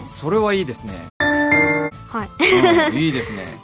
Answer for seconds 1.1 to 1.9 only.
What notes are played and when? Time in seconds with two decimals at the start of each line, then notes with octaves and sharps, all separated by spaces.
1.20 D4 A6
1.52 D#3 C7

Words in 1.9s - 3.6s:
はい、うんいいですね。